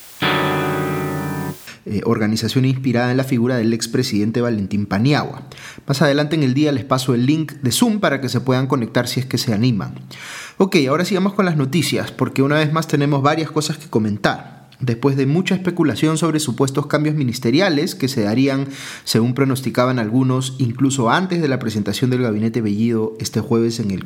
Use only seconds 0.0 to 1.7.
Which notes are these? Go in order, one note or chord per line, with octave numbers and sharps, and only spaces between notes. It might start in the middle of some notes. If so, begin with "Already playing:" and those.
F#2 D3 D#3 F#3 G3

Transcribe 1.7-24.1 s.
eh, organización inspirada en la figura del expresidente Valentín Paniagua. Más adelante en el día les paso el link de Zoom para que se puedan conectar si es que se animan. Ok, ahora sigamos con las noticias, porque una vez más tenemos varias cosas que comentar. Después de mucha especulación sobre supuestos cambios ministeriales que se darían, según pronosticaban algunos, incluso antes de la presentación del gabinete Bellido este jueves en el